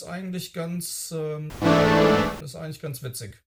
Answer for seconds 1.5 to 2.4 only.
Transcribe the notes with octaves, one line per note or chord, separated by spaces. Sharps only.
G#2 E3 A3 D4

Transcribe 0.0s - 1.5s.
eigentlich ganz, ähm,